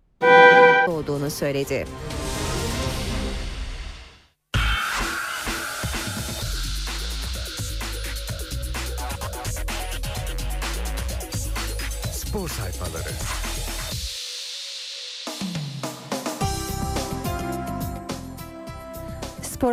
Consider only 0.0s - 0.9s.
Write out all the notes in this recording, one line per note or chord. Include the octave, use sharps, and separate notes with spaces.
B4 G5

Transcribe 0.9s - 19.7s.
olduğunu söyledi. Spor